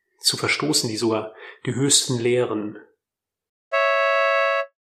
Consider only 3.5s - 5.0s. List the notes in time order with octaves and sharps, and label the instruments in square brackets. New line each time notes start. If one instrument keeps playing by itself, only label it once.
[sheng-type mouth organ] C#5 E5